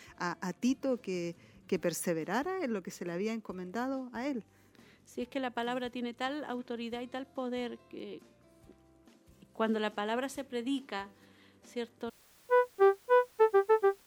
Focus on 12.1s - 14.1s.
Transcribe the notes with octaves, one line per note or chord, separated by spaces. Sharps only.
B4
G4
B4
A4
G4
A4
G4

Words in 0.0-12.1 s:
a, Tito que, que perseverara en lo que se le había encomendado a él. Si es que la palabra tiene tal autoridad y tal poder que cuando la palabra se predica, ¿cierto?